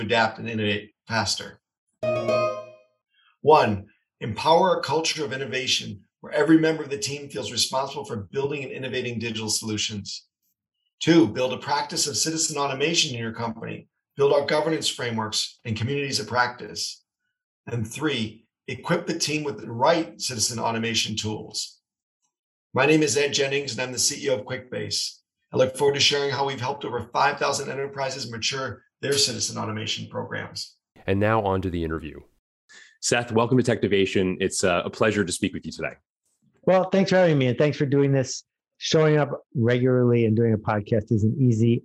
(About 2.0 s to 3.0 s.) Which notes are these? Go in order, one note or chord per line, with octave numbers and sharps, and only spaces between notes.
A#2 D#5
C#5
C5 D#5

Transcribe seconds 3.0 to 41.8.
One, empower a culture of innovation where every member of the team feels responsible for building and innovating digital solutions. Two, build a practice of citizen automation in your company. Build out governance frameworks and communities of practice. And three, equip the team with the right citizen automation tools. My name is Ed Jennings, and I'm the CEO of QuickBase. I look forward to sharing how we've helped over 5,000 enterprises mature their citizen automation programs. And now on to the interview. Seth, welcome to Technovation. It's uh, a pleasure to speak with you today. Well, thanks for having me and thanks for doing this. Showing up regularly and doing a podcast isn't easy.